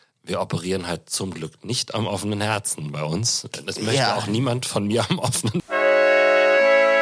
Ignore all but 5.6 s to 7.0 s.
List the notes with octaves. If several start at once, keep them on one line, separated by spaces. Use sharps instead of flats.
G#3 D#4 F#4 C#5 E5
A3 C#4 E4